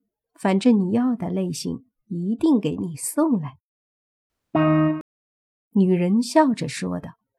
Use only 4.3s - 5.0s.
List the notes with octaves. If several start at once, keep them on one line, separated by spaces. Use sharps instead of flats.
D#2 D#3 D#4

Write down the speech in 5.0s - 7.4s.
女人笑着说道，